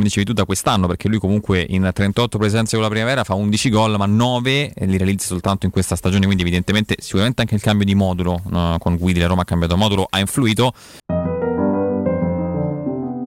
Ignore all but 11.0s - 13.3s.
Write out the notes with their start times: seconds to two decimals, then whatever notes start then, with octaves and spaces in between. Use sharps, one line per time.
11.09 F2 D#5
11.25 F2 B4
11.41 B3 A#4
11.57 G2
11.73 B3 B4
11.89 G2
12.06 F2 C5
12.22 F2
12.38 D#4
12.54 D3
12.70 D4
12.86 C3
13.03 B3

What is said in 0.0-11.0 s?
dicevi tu, da quest'anno, perché lui comunque in 38 presenze con la primavera fa 11 gol, ma 9 li realizza soltanto in questa stagione, quindi evidentemente sicuramente anche il cambio di modulo no? con Guidi, la Roma ha cambiato modulo, ha influito,